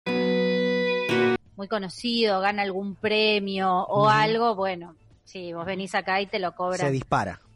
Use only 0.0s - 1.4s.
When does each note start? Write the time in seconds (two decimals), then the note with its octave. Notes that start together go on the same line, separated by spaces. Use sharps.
0.07 F#3 B3 B4
1.09 A#2 A#3 F#4